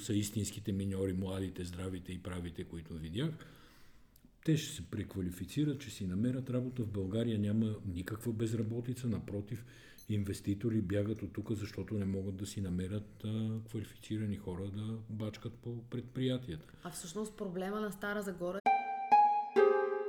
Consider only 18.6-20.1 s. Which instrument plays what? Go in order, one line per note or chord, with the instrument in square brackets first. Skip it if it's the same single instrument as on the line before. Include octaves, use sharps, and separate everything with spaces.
[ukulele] G5
G#5
G4 G#4 C5